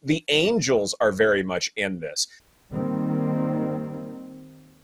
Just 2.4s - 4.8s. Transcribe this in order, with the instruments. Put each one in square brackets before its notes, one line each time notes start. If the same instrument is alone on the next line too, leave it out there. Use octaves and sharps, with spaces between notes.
[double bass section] D#3 G3 A#3 C4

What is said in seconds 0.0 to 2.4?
The Angels are very much in this.